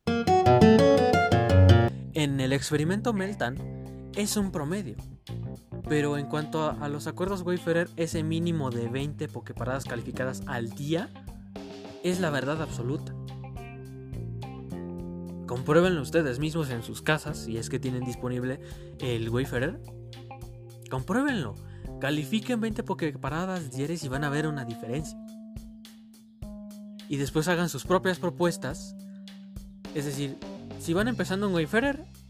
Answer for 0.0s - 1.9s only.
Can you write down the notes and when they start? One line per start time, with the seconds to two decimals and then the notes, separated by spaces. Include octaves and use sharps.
0.07 A#3
0.27 F#4
0.46 B2
0.61 A3
0.79 C#4
0.97 B3
1.13 F5
1.32 A#2
1.49 F#2
1.69 A#2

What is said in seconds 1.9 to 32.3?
en el experimento Meltan es un promedio. Pero en cuanto a, los acuerdos Wayfarer, ese mínimo de 20 pokeparadas calificadas al día es la verdad absoluta. Compruébenlo ustedes mismos en sus casas si es que tienen disponible el Wayfarer. Compruébenlo. Califiquen 20 pokeparadas diarias y van a ver una diferencia. Y después hagan sus propias propuestas. Es decir, si van empezando en Wayfarer,